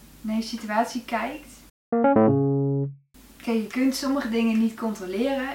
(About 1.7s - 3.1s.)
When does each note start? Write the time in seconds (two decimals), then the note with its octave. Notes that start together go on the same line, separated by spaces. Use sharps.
1.92 A#3
2.04 C#4
2.16 A2
2.27 C#3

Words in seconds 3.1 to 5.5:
Kijk, je kunt sommige dingen niet controleren.